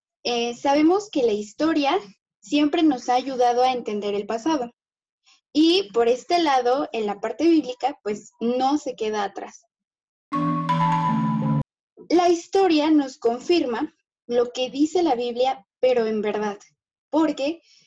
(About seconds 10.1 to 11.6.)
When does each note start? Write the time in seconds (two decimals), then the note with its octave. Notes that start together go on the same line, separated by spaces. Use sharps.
10.32 E3 B3 D4 C#6
10.69 E3 B3 D4 B5
10.80 A5
10.92 B5
11.05 D3 A3 C#4
11.42 D3 A3 C#4